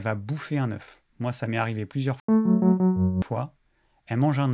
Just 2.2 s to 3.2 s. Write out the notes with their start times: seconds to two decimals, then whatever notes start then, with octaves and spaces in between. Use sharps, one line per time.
2.28 A3
2.45 F#3
2.62 F#3
2.80 F#3
2.96 F#2